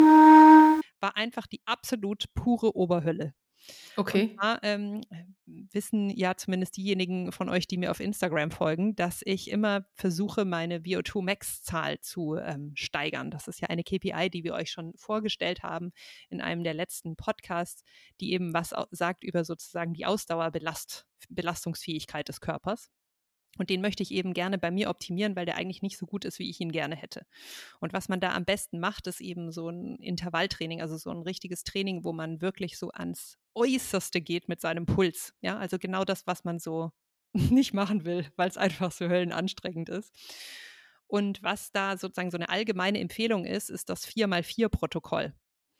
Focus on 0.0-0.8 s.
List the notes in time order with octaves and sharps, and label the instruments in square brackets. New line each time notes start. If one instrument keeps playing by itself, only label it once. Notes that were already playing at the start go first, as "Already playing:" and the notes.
Already playing: [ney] D#4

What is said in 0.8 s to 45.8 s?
war einfach die absolut pure Oberhölle. Okay. Da, ähm, wissen ja zumindest diejenigen von euch, die mir auf Instagram folgen, dass ich immer versuche, meine VO2 Max-Zahl zu ähm, steigern. Das ist ja eine KPI, die wir euch schon vorgestellt haben in einem der letzten Podcasts, die eben was sagt über sozusagen die Ausdauerbelastungsfähigkeit des Körpers. Und den möchte ich eben gerne bei mir optimieren, weil der eigentlich nicht so gut ist, wie ich ihn gerne hätte. Und was man da am besten macht, ist eben so ein Intervalltraining, also so ein richtiges Training, wo man wirklich so ans Äußerste geht mit seinem Puls. Ja, also genau das, was man so nicht machen will, weil es einfach so höllenanstrengend ist. Und was da sozusagen so eine allgemeine Empfehlung ist, ist das 4x4-Protokoll.